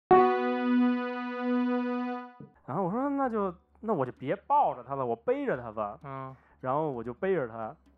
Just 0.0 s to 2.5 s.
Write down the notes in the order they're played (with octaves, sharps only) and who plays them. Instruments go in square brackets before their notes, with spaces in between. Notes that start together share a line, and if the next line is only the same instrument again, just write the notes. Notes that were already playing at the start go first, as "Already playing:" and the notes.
[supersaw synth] B3 B4 [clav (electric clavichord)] F#4